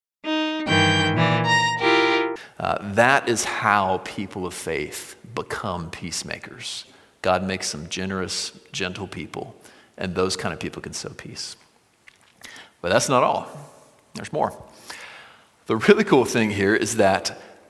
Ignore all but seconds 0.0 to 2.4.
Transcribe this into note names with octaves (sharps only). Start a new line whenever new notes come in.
D#4
G2 D#3 E3 G5 G6
A#2 E3 D5
A#5 A#6
E4 F4 G4 A#4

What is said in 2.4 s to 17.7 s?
Uh, that is how people of faith become peacemakers. God makes some generous, gentle people, and those kind of people can sow peace. But that's not all, there's more. The really cool thing here is that